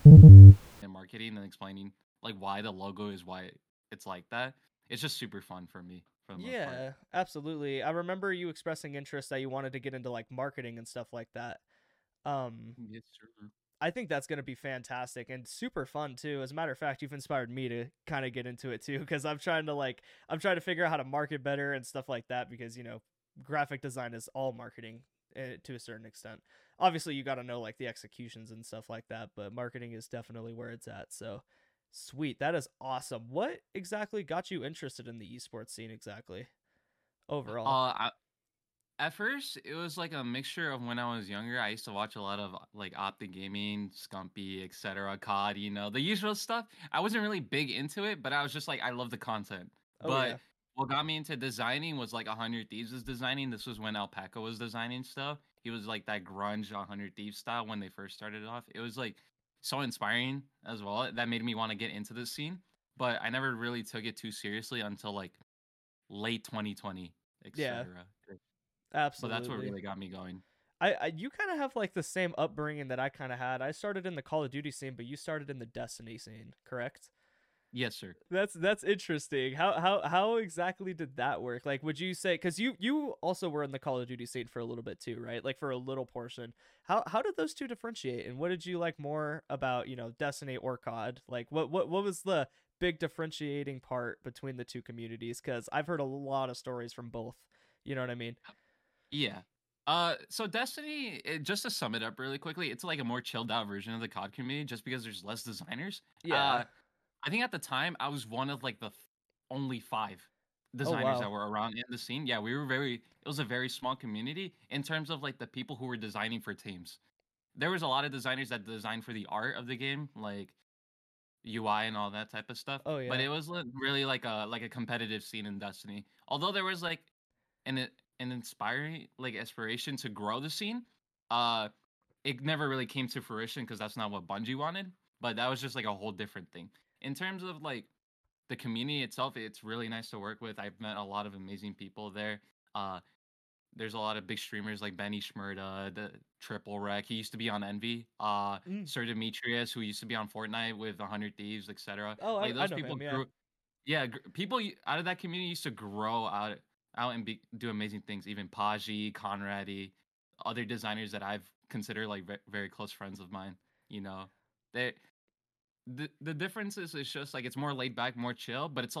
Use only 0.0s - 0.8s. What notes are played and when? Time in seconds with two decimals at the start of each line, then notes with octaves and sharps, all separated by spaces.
0.05 D3
0.11 D#3
0.17 G2
0.23 D#3
0.28 G2